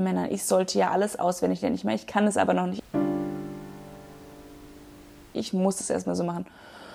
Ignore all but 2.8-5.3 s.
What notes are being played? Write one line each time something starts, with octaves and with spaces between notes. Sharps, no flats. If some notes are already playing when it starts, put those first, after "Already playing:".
D3 G3 C#4 D4 F4